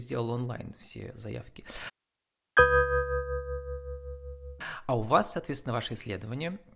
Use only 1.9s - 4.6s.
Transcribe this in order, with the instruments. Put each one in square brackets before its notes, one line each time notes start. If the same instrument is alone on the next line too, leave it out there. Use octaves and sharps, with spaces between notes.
[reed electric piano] C#2 B4 D#6 G6 G#6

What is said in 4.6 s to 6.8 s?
А у вас, соответственно, ваше исследование,